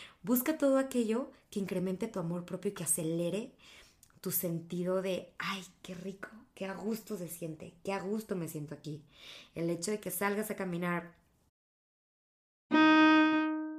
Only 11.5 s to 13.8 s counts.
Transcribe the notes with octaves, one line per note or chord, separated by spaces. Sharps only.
D#4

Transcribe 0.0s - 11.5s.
Busca todo aquello que incremente tu amor propio y que acelere tu sentido de, ay, qué rico, qué a gusto se siente, qué a gusto me siento aquí. El hecho de que salgas a caminar